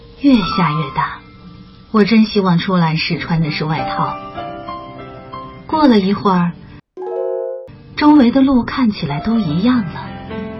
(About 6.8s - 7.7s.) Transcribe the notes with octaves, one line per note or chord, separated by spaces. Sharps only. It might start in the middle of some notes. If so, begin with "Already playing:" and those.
F#4 A#4 C5 E5 G#5